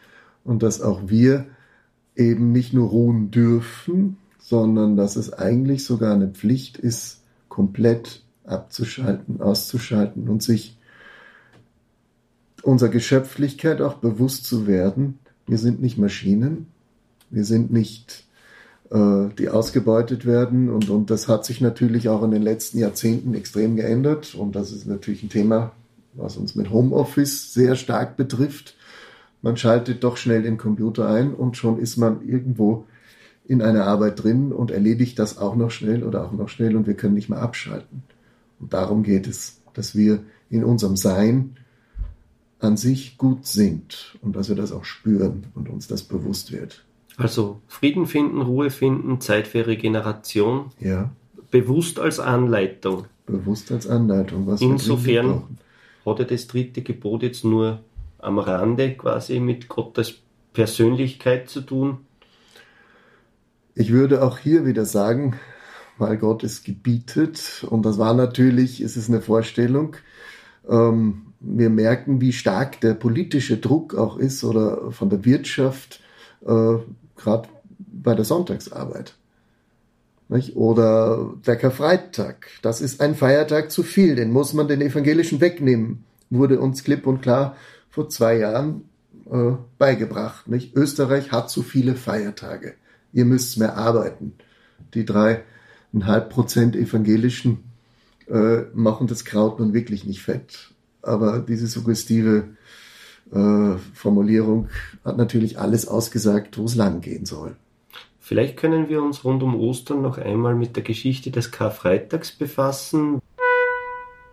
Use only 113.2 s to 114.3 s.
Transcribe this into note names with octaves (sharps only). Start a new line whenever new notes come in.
B4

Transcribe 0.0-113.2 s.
Und dass auch wir eben nicht nur ruhen dürfen, sondern dass es eigentlich sogar eine Pflicht ist, komplett abzuschalten, auszuschalten und sich unserer Geschöpflichkeit auch bewusst zu werden. Wir sind nicht Maschinen, wir sind nicht, äh, die ausgebeutet werden. Und, und das hat sich natürlich auch in den letzten Jahrzehnten extrem geändert. Und das ist natürlich ein Thema, was uns mit Homeoffice sehr stark betrifft. Man schaltet doch schnell den Computer ein und schon ist man irgendwo in einer Arbeit drin und erledigt das auch noch schnell oder auch noch schnell und wir können nicht mehr abschalten. Und darum geht es, dass wir in unserem Sein an sich gut sind und dass wir das auch spüren und uns das bewusst wird. Also Frieden finden, Ruhe finden, Zeit für Regeneration, Ja, bewusst als Anleitung. bewusst als Anleitung, was Insofern hat ja das dritte Gebot jetzt nur am Rande quasi mit Gottes Persönlichkeit zu tun. Ich würde auch hier wieder sagen, weil Gott es gebietet, und das war natürlich, es ist eine Vorstellung, ähm, wir merken, wie stark der politische Druck auch ist oder von der Wirtschaft, äh, gerade bei der Sonntagsarbeit. Nicht? Oder der Karfreitag, das ist ein Feiertag zu viel, den muss man den Evangelischen wegnehmen, wurde uns klipp und klar vor zwei Jahren äh, beigebracht. Nicht? Österreich hat zu viele Feiertage ihr müsst mehr arbeiten. Die dreieinhalb Prozent Evangelischen äh, machen das Kraut nun wirklich nicht fett. Aber diese suggestive äh, Formulierung hat natürlich alles ausgesagt, wo es lang gehen soll. Vielleicht können wir uns rund um Ostern noch einmal mit der Geschichte des Karfreitags befassen,